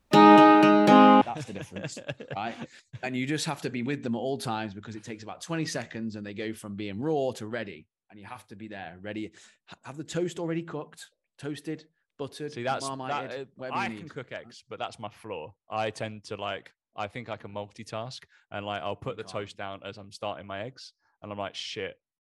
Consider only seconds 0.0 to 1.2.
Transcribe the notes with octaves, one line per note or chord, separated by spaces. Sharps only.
G#3 D#4
G#3
G#3
G#3 C4